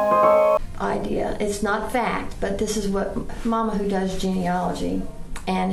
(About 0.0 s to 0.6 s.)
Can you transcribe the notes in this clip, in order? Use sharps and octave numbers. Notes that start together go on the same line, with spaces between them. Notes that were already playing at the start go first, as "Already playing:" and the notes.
Already playing: G#3 C4 G#5
C5 D#5
A4 C#5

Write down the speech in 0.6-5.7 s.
idea. It's not fact, but this is what Mama, who does genealogy and